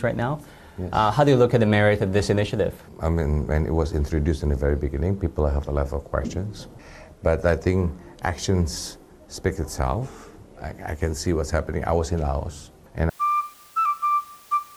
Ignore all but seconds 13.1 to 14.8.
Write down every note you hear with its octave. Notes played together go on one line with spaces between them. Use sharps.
D6
E6
D6
D6
D6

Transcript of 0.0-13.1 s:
right now. Yes. Uh, how do you look at the merit of this initiative? I mean, when it was introduced in the very beginning, people have a lot of questions. But I think actions speak itself. I, I can see what's happening. I was in Laos and